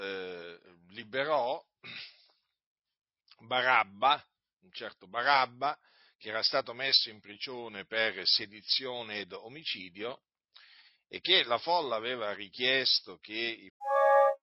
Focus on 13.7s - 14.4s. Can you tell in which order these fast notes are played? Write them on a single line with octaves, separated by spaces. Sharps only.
G#5 C#5 D6 D#5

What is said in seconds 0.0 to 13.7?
eh, liberò Barabba, un certo Barabba, che era stato messo in prigione per sedizione ed omicidio, e che la folla aveva richiesto che